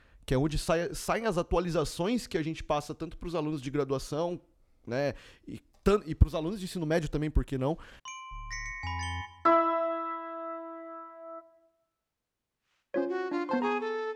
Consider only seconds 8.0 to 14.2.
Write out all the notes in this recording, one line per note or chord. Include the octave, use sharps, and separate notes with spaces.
C6 D7
D1
A#6 B6 C#7
C#7
F2 G#5 B5
A6 C#7 G7
E4 E6
C#4 F4 C5 C#5
F#4
D4 F4
B3 C5 A5 C6
G#4 A#5 C#6
A4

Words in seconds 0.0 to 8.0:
que é onde sai- saem as atualizações que a gente passa tanto para os alunos de graduação, né, e, e para os alunos de ensino médio também, por que não?